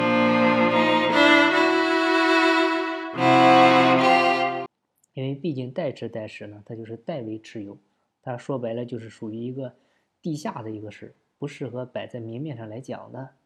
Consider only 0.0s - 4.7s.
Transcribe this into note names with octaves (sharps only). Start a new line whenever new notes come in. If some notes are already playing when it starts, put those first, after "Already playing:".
Already playing: A#2 F3 D4
D#4
D4 E4
E4 F#4
C3 F3 E4 F#4
F4 G4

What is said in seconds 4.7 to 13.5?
因为毕竟代持代持呢，它就是代为持有，它说白了就是属于一个地下的一个事，不适合摆在明面上来讲的。